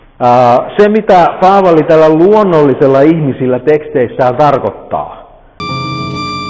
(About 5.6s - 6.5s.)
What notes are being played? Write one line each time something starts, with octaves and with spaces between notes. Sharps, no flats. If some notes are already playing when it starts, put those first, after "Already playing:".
Already playing: F#1 E2 D#3 D6
C3
D#3
F#1
D4 D6